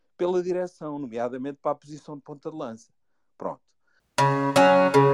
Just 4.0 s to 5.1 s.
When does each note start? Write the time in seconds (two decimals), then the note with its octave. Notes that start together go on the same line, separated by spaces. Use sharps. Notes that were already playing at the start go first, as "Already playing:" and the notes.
4.18 C#3
4.56 F#3 C#4
4.94 C#3